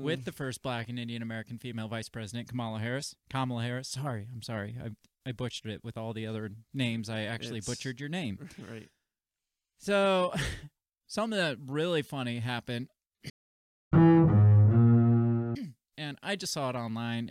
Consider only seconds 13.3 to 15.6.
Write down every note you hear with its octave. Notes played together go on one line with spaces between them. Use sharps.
E3
G#2
A#2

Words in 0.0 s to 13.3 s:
with the first black and Indian American female vice president, Kamala Harris. Kamala Harris. Sorry, I'm sorry. I, I butchered it with all the other names. I actually It's- butchered your name. right. So, something that really funny happened,